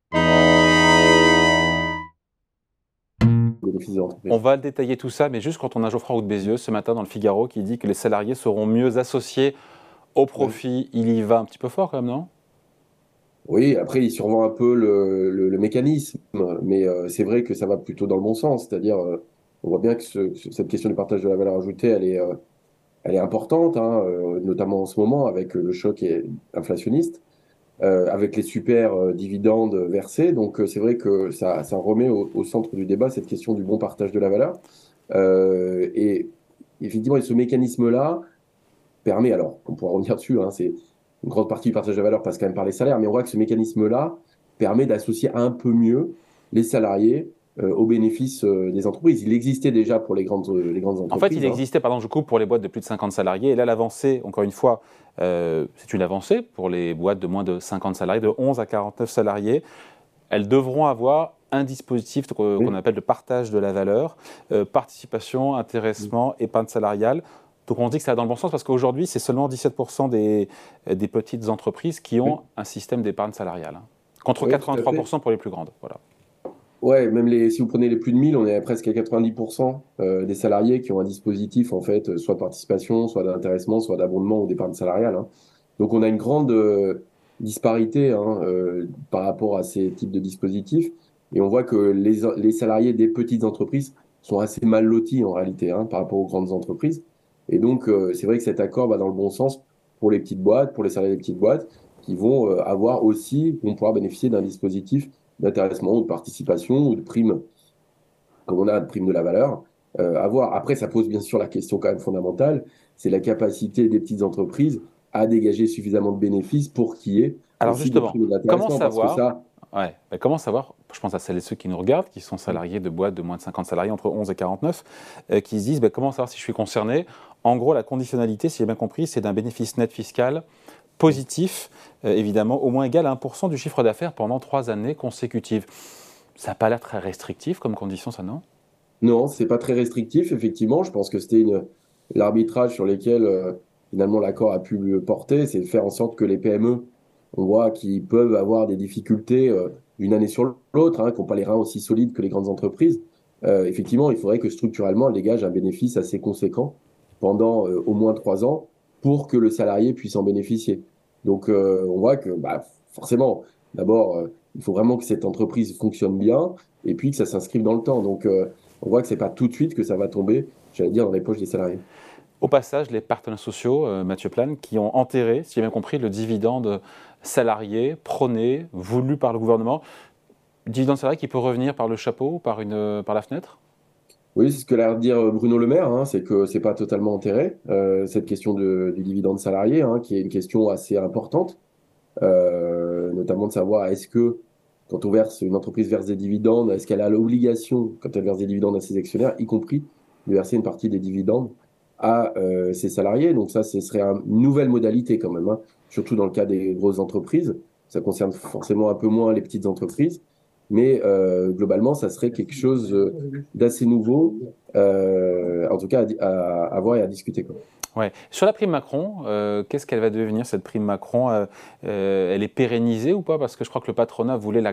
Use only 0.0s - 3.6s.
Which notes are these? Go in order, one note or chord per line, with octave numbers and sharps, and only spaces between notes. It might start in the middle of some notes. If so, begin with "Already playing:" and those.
E2 D#4 B5
A#2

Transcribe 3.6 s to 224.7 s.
bénéfice des entreprises. On va détailler tout ça, mais juste quand on a Geoffroy de Bézieux ce matin dans le Figaro qui dit que les salariés seront mieux associés au profit, il y va un petit peu fort quand même, non? Oui, après, il survend un peu le, mécanisme, mais euh, c'est vrai que ça va plutôt dans le bon sens. C'est-à-dire, euh, on voit bien que cette question du partage de la valeur ajoutée, elle est, euh, elle est importante, hein, notamment en ce moment avec le choc inflationniste. Euh, avec les super euh, dividendes versés. Donc euh, c'est vrai que ça, ça remet au, centre du débat cette question du bon partage de la valeur. et effectivement, ce mécanisme-là permet, alors on pourra revenir dessus, hein, c'est une grande partie du partage de la valeur passe quand même par les salaires, mais on voit que ce mécanisme-là permet d'associer un peu mieux les salariés euh, au bénéfice euh, des entreprises. Il existait déjà pour les grandes, les grandes entreprises. En fait, il hein. existait, pardon, je coupe, pour les boîtes de plus de 50 salariés. Et là, l'avancée, encore une fois, euh, c'est une avancée pour les boîtes de moins de 50 salariés, de 11 à 49 salariés. Elles devront avoir un dispositif qu'on appelle le partage de la valeur, participation, intéressement, épargne salariale. Donc on dit que ça va dans le bon sens parce qu'aujourd'hui, c'est seulement 17% des, des, petites entreprises qui ont un système d'épargne salariale, hein. contre 83% pour les plus grandes. Voilà. Ouais, même les, si vous prenez les plus de 1000, on est à presque à 90% euh, des salariés qui ont un dispositif, en fait, euh, soit de participation, soit d'intéressement, soit d'abondement ou d'épargne salariale. Hein. Donc, on a une grande euh, disparité hein, par rapport à ces types de dispositifs. Et on voit que les, les salariés des petites entreprises sont assez mal lotis en réalité hein, par rapport aux grandes entreprises. Et donc, c'est vrai que cet accord va dans le bon sens pour les petites boîtes, pour les salariés des petites boîtes, qui vont avoir aussi, vont pouvoir bénéficier d'un dispositif d'intéressement ou de participation ou de prime, comme on a de prime de la valeur, euh, à voir. Après, ça pose bien sûr la question quand même fondamentale, c'est la capacité des petites entreprises à dégager suffisamment de bénéfices pour qu'il y ait alors justement, comment savoir ouais, comment savoir, je pense à celles et ceux qui nous regardent, qui sont salariés de boîtes de moins de 50 salariés, entre 11 et 49, euh, qui se disent bah, comment savoir si je suis concerné? En gros, la conditionnalité, si j'ai bien compris, c'est d'un bénéfice net fiscal positif, euh, évidemment, au moins égal à 1% du chiffre d'affaires pendant trois années consécutives. Ça n'a pas l'air très restrictif comme condition, ça, non? Non, c'est pas très restrictif, effectivement. Je pense que c'était l'arbitrage sur lequel euh, finalement l'accord a pu porter, c'est de faire en sorte que les PME, on voit qu'ils peuvent avoir des difficultés euh, d'une année sur l'autre, hein, qui n'ont pas les reins aussi solides que les grandes entreprises. effectivement, il faudrait que structurellement, elles dégagent un bénéfice assez conséquent pendant au moins trois ans pour que le salarié puisse en bénéficier. Donc, euh, on voit que bah, forcément, d'abord, euh, il faut vraiment que cette entreprise fonctionne bien et puis que ça s'inscrive dans le temps. Donc, euh, on voit que c'est pas tout de suite que ça va tomber, j'allais dire, dans les poches des salariés. Au passage, les partenaires sociaux, Mathieu Plane, qui ont enterré, si j'ai bien compris, le dividende salarié prôné, voulu par le gouvernement, dividende salarié qui peut revenir par le chapeau ou par, une, par la fenêtre? Oui, c'est ce que l'a dire Bruno Le Maire, hein, c'est que c'est pas totalement enterré euh, cette question de, du dividende salarié, hein, qui est une question assez importante, euh, notamment de savoir est-ce que quand on verse une entreprise verse des dividendes, est-ce qu'elle a l'obligation quand elle verse des dividendes à ses actionnaires, y compris de verser une partie des dividendes à euh, ses salariés. Donc ça, ce serait une nouvelle modalité quand même, hein, surtout dans le cas des grosses entreprises. Ça concerne forcément un peu moins les petites entreprises mais euh, globalement, ça serait quelque chose euh, d'assez nouveau, euh, en tout cas à, à, voir et à discuter. Quoi. Ouais. Sur la prime Macron, qu'est-ce qu'elle va devenir cette prime Macron Elle est pérennisée ou pas? Parce que je crois que le patronat voulait la